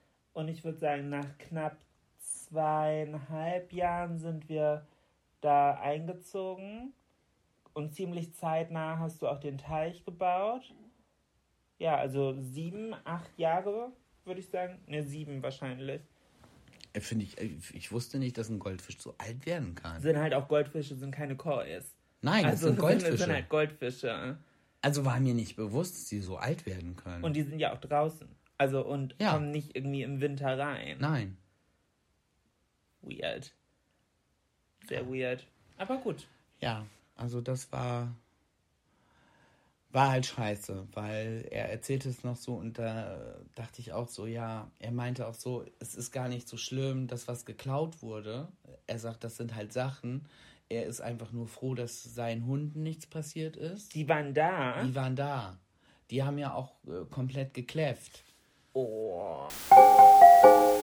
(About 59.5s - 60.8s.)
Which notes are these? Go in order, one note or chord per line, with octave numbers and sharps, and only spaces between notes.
G5
D4 G#4 C5 G#5
G5
F5
D#4 G#4 C5 G#5